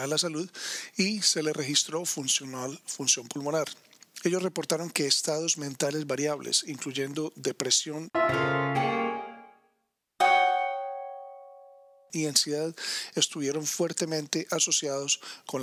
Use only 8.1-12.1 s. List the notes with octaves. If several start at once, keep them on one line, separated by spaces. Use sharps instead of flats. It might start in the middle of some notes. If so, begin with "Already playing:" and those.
F4 E5
C#3 A#3 G#4 A4 C5 F5
G3 G#3 A#3 C#4 G#4 A4 F#5 G5
C#5 F#5 G5 D#6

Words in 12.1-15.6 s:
y ansiedad, estuvieron fuertemente asociados con